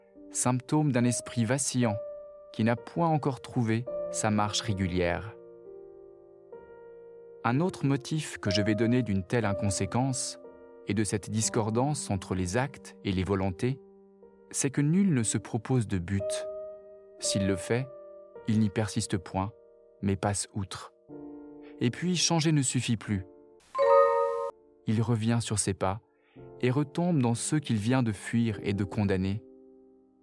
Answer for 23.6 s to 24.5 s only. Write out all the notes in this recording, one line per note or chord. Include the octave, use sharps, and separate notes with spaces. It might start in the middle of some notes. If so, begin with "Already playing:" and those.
A#4 C#5 A#5 C6 D#6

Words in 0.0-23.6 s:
symptôme d'un esprit vacillant qui n'a point encore trouvé sa marche régulière. Un autre motif que je vais donner d'une telle inconséquence, et de cette discordance entre les actes et les volontés, c'est que nul ne se propose de but. S'il le fait, il n'y persiste point, mais passe outre. Et puis changer ne suffit plus.